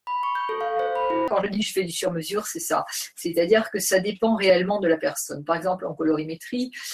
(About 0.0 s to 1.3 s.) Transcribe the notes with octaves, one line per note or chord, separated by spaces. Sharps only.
B5
C#6
G6
A4
F5
C5
B5
E4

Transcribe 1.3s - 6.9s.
quand je dis je fais du sur-mesure, c'est ça. C'est-à-dire que ça dépend réellement de la personne. Par exemple, en colorimétrie,